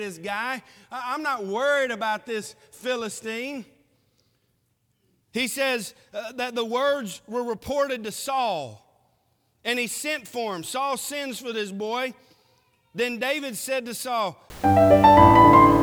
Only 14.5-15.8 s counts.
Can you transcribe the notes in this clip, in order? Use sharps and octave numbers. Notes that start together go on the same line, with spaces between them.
G2 G5
E5
G3 D5
A5
A1 B5
B5
D3
C6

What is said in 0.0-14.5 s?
this guy. I'm not worried about this Philistine. He says uh, that the words were reported to Saul, and he sent for him. Saul sends for this boy. Then David said to Saul,